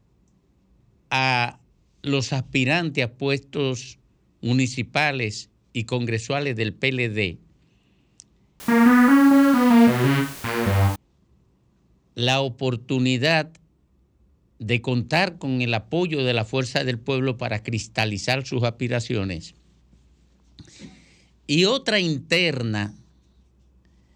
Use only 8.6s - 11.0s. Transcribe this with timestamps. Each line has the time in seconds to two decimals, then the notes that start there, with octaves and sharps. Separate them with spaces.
8.68 A#3
8.86 B3
9.08 C#4
9.31 C#4
9.54 B3
9.70 A#3
9.87 B2
10.04 C#3
10.44 A#2
10.66 G2